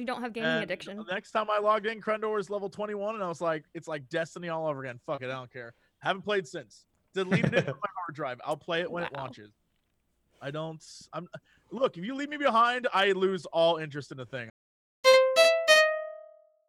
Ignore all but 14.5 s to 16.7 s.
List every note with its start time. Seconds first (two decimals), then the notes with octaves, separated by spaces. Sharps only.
15.05 C5
15.37 E5
15.68 D#5